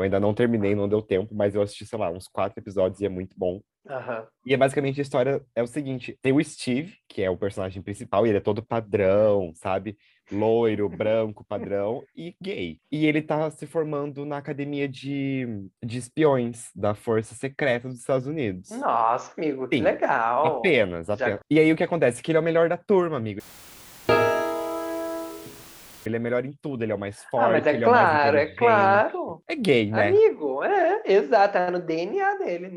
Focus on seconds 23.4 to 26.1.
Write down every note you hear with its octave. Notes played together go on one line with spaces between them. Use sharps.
E4 G#4 A#4 D#5 E5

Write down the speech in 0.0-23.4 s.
Eu ainda não terminei, não deu tempo, mas eu assisti, sei lá, uns quatro episódios e é muito bom. Uhum. E é basicamente a história é o seguinte: tem o Steve, que é o personagem principal, e ele é todo padrão, sabe? Loiro, branco, padrão, e gay. E ele tá se formando na academia de, de espiões da Força Secreta dos Estados Unidos. Nossa, amigo, Sim, que legal. Apenas, apenas. Já... E aí o que acontece? Que ele é o melhor da turma, amigo.